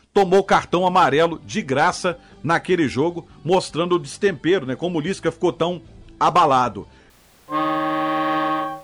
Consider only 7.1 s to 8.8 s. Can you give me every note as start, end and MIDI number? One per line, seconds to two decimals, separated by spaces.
7.51 8.80 51
7.51 8.80 73
7.51 8.80 79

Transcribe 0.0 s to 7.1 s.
Tomou cartão amarelo de graça naquele jogo, mostrando o destempero, né? Como o Lisca ficou tão abalado.